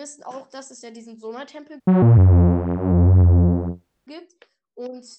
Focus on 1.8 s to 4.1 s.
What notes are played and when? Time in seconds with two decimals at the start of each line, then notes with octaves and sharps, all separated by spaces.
1.87 F#3
2.02 A#2
2.17 F#2
2.32 F2
2.77 F#2
2.92 F2
3.07 F#2
3.21 F2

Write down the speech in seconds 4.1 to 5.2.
gibt. Und